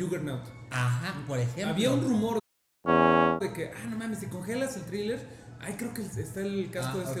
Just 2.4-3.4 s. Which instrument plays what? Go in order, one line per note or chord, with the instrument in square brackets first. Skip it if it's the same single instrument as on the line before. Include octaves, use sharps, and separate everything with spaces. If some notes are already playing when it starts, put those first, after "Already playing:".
[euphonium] E2 [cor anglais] C#4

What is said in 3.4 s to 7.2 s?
de que, ah, no mames, si congelas el thriller, ay, creo que está el casco Ah, de este